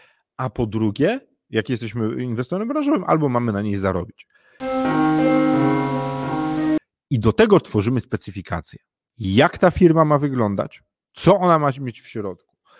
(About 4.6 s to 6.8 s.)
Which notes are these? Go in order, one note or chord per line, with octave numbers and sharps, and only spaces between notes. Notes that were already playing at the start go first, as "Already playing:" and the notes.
Already playing: C4
D#3
C4
C#3
C4
D#3
D#4